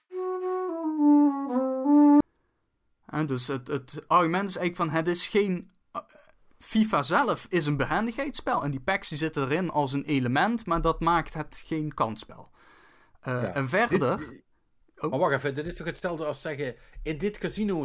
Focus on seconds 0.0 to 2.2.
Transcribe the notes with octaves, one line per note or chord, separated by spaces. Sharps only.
F#4
F#4
E4
D#4
D4
C#4
B3
C4
D4